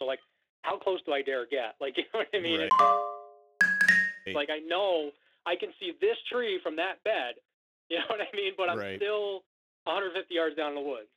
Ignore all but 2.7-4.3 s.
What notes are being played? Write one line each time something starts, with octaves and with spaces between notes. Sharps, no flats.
C6
G#4 D5 F5 D6
G#6
G#6
A#6